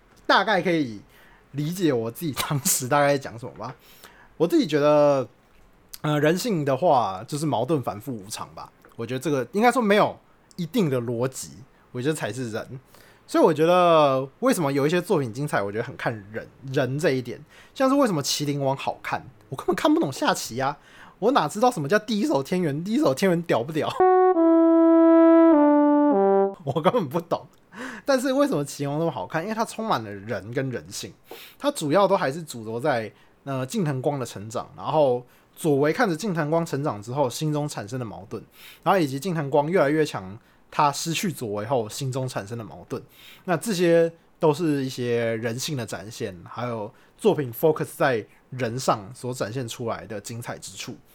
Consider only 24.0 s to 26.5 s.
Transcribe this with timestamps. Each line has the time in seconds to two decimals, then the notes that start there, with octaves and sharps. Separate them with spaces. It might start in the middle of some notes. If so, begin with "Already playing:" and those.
Already playing: F#4
24.36 E4
25.54 D4
26.13 G3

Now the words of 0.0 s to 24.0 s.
大概可以理解我自己当时大概讲什么吧。我自己觉得，呃，人性的话就是矛盾、反复、无常吧。我觉得这个应该说没有一定的逻辑，我觉得才是人。所以我觉得为什么有一些作品精彩，我觉得很看人人这一点。像是为什么《麒麟王》好看，我根本看不懂下棋啊。我哪知道什么叫第一手天元？第一手天元屌不屌？